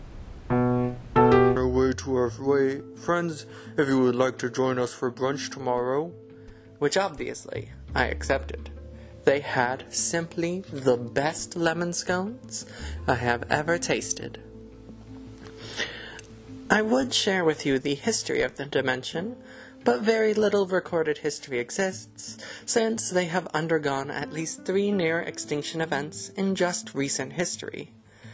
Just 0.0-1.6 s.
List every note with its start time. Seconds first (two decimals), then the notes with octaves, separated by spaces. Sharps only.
0.50 B2
1.16 B2 A4
1.32 G4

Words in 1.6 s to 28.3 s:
our way to our way, friends, if you would like to join us for brunch tomorrow. Which obviously I accepted. They had simply the best lemon scones I have ever tasted. I would share with you the history of the dimension, but very little recorded history exists, since they have undergone at least three near extinction events in just recent history.